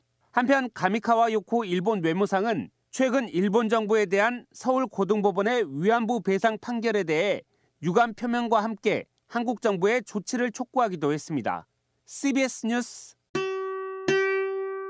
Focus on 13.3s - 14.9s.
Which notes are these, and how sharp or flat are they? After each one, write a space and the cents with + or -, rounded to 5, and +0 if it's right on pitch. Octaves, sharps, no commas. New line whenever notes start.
G4 -45
G4 -25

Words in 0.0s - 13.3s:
한편 가미카와 요코 일본 외무상은 최근 일본 정부에 대한 서울 고등법원의 위안부 배상 판결에 대해 유감 표명과 함께 한국 정부의 조치를 촉구하기도 했습니다. CBS 뉴스